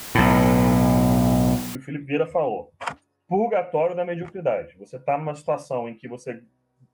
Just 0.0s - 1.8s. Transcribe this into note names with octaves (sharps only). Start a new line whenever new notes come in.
B1 A2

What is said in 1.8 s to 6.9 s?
o Felipe Vieira falou. Purgatório da mediocridade. Você está numa situação em que você